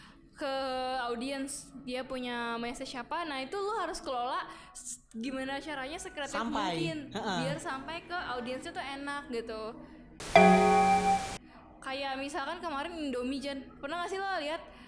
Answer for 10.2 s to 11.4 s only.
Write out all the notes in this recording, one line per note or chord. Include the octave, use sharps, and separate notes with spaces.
F#3 F#4 G#4 E5 G5 D7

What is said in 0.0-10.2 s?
ke audiens dia punya message apa nah itu lo harus kelola gimana caranya sekreatif Sampai. mungkin biar sampai ke audiensnya tuh enak gitu